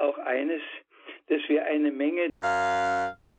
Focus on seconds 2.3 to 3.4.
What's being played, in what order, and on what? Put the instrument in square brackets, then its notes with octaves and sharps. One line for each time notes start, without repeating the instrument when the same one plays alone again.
[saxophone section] F#2 F5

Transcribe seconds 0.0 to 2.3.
auch eines, dass wir eine Menge